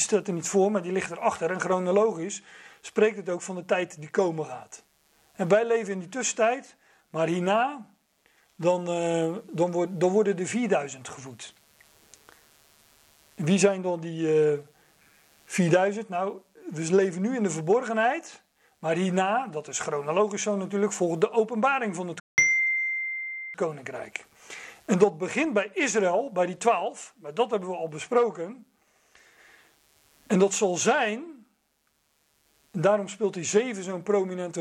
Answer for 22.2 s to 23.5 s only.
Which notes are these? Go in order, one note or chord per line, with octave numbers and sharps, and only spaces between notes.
C7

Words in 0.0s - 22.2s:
stelt er niet voor, maar die ligt erachter. En chronologisch spreekt het ook van de tijd die komen gaat. En wij leven in die tussentijd, maar hierna, dan, uh, dan, wordt, dan worden de 4000 gevoed. Wie zijn dan die uh, eh, 4000? Nou, we leven nu in de verborgenheid, maar hierna, dat is chronologisch zo natuurlijk, volgt de openbaring van het